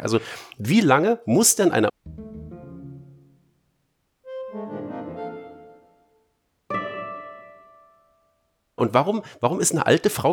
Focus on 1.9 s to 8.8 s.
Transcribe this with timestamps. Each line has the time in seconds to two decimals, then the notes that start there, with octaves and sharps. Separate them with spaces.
2.06 D#2
2.18 A3
2.34 D#2
2.51 F3
2.63 C#3
4.26 C5
4.51 G#3 A3
4.67 G2 A#2 D#3 F3 G#3 D4
4.87 F3 A#3 C4 D4 D#4
5.01 F2 E3 F3
5.16 A4 F5
6.70 D5 E5